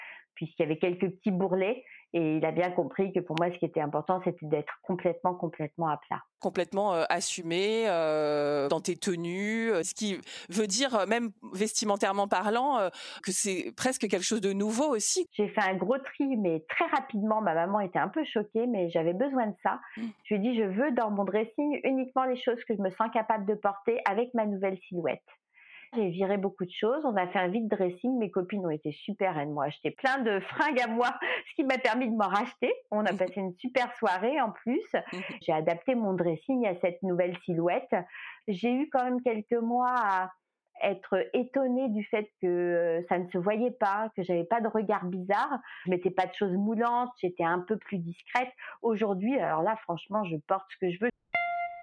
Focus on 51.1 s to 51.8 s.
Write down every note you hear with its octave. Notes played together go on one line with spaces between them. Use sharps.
F5